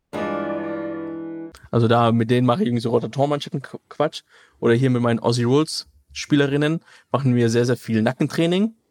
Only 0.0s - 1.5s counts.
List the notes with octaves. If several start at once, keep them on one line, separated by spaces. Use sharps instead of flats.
G2 E3 G#3 D4 F4 D5 D#5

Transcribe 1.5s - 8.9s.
Also da mit denen mache ich irgendwie so Rotatormanschetten Quatsch. Oder hier mit meinen Aussie Rules Spielerinnen machen wir sehr, sehr viel Nackentraining,